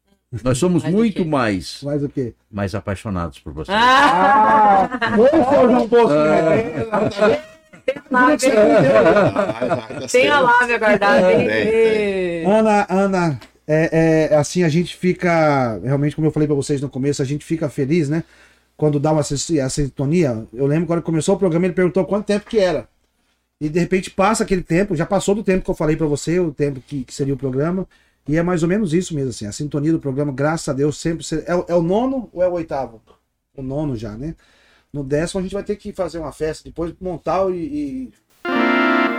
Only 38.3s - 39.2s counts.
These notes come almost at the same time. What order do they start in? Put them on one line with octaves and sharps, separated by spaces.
F4 C4 D4 A#3 E4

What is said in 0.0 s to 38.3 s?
Nós somos mais muito mais. Mais o quê? Mais apaixonados por vocês. Ah! Vamos, João Bosco. Ah. Tem a lábia guardada. Ana, Ana, é, é, assim, a gente fica, realmente, como eu falei para vocês no começo, a gente fica feliz, né? Quando dá uma a sintonia. Eu lembro quando começou o programa, ele perguntou quanto tempo que era. E de repente passa aquele tempo, já passou do tempo que eu falei para você, o tempo que, que, seria o programa. E é mais ou menos isso mesmo, assim. A sintonia do programa, graças a Deus, sempre. É, é o nono ou é o oitavo? O nono já, né? No décimo a gente vai ter que fazer uma festa, depois montar e, e